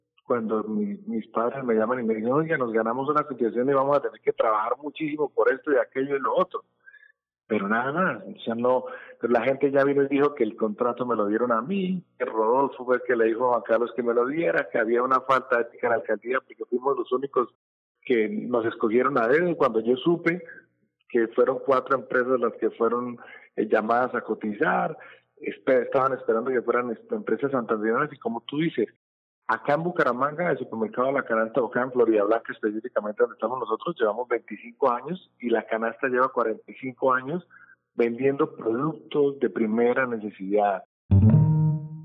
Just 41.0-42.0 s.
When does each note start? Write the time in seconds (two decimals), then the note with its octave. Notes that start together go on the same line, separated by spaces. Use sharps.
41.11 G2
41.22 A2
41.33 D#3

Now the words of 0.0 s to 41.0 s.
cuando mis padres me llaman y me dicen, oiga, nos ganamos una cotización y vamos a tener que trabajar muchísimo por esto y aquello y lo otro pero nada más, o sea, no, pero la gente ya vino y dijo que el contrato me lo dieron a mí, que Rodolfo fue el que le dijo a Juan Carlos que me lo diera, que había una falta ética en la alcaldía porque fuimos los únicos que nos escogieron a él cuando yo supe que fueron cuatro empresas las que fueron eh, llamadas a cotizar, estaban esperando que fueran empresas santandereanas y como tú dices, Acá en Bucaramanga, el supermercado La Canasta, acá en Florida Blanca, específicamente donde estamos nosotros, llevamos 25 años y la canasta lleva 45 años vendiendo productos de primera necesidad.